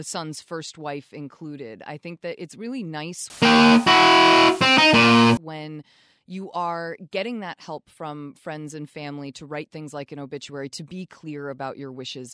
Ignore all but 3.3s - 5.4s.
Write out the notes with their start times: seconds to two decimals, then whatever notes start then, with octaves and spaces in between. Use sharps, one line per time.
3.42 A#3 G5
3.87 E4 F#4
4.61 C4
4.78 D#4
4.94 A#2